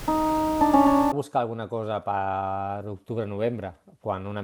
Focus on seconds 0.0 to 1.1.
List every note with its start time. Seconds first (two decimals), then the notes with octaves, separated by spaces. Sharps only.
0.08 D#4
0.61 D4
0.73 C#4
0.86 D4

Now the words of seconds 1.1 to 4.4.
buscar alguna cosa per octubre-novembre, quan una